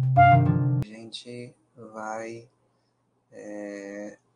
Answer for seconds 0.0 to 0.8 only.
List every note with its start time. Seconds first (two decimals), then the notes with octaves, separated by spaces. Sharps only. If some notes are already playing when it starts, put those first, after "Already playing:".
Already playing: C3
0.16 G2 F5
0.31 C3 D#3
0.45 D3 F3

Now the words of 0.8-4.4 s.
gente vai é,